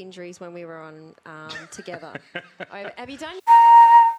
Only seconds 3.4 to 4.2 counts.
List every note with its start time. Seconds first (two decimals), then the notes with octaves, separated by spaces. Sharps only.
3.48 A#5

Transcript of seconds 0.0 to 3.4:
injuries when we were on um, together. Uh, Have you done